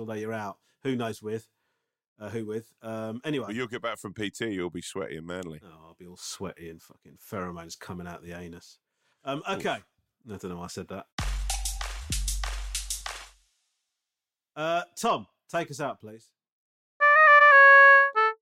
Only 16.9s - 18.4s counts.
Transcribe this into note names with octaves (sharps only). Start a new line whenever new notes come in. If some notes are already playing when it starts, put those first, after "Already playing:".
D5
D#5
D5
D5
C#5
A4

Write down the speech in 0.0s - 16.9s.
Although you're out, who knows with uh, who with. Um, anyway, well, you'll get back from PT. You'll be sweaty and manly. Oh, I'll be all sweaty and fucking pheromones coming out the anus. Um, okay, Oof. I don't know why I said that. Uh, Tom, take us out, please.